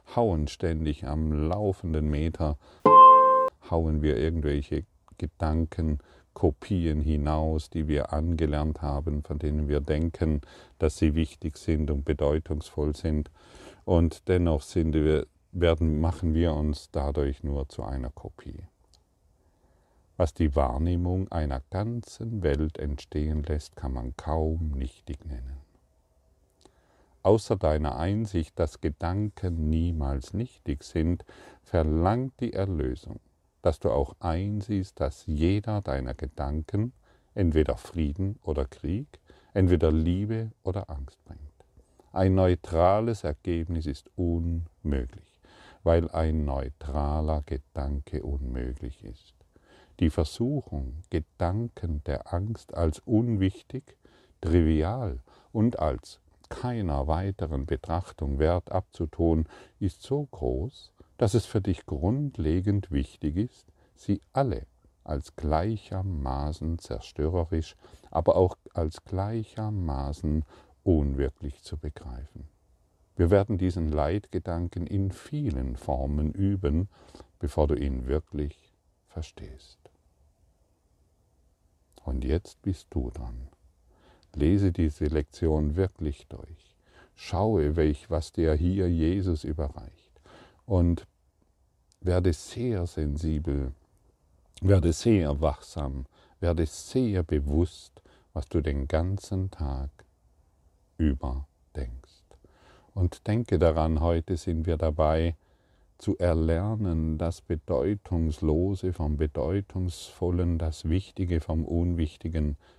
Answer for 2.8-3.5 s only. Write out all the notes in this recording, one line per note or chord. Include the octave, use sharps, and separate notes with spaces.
C5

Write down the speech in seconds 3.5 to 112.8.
hauen wir irgendwelche Gedanken, Kopien hinaus, die wir angelernt haben, von denen wir denken, dass sie wichtig sind und bedeutungsvoll sind. Und dennoch sind wir, werden, machen wir uns dadurch nur zu einer Kopie. Was die Wahrnehmung einer ganzen Welt entstehen lässt, kann man kaum nichtig nennen. Außer deiner Einsicht, dass Gedanken niemals nichtig sind, verlangt die Erlösung, dass du auch einsiehst, dass jeder deiner Gedanken entweder Frieden oder Krieg, entweder Liebe oder Angst bringt. Ein neutrales Ergebnis ist unmöglich, weil ein neutraler Gedanke unmöglich ist. Die Versuchung, Gedanken der Angst als unwichtig, trivial und als keiner weiteren Betrachtung Wert abzutun, ist so groß, dass es für dich grundlegend wichtig ist, sie alle als gleichermaßen zerstörerisch, aber auch als gleichermaßen unwirklich zu begreifen. Wir werden diesen Leitgedanken in vielen Formen üben, bevor du ihn wirklich verstehst. Und jetzt bist du dran. Lese diese Lektion wirklich durch. Schaue, welch, was dir hier Jesus überreicht. Und werde sehr sensibel, werde sehr wachsam, werde sehr bewusst, was du den ganzen Tag über denkst. Und denke daran, heute sind wir dabei, zu erlernen, das Bedeutungslose vom Bedeutungsvollen, das Wichtige vom Unwichtigen